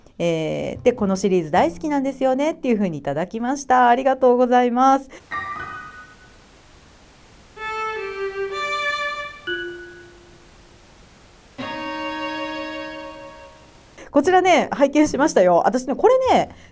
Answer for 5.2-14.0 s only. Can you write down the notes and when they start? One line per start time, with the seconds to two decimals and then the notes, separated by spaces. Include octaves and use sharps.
5.31 D6 A#6 B6
5.56 D#6 F#6
7.58 A4
7.98 G4
8.52 D5
9.47 F4 F#6 G#6 F#7
11.58 D#4 C#5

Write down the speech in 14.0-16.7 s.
こちらね、拝見しましたよ。私ね、これね、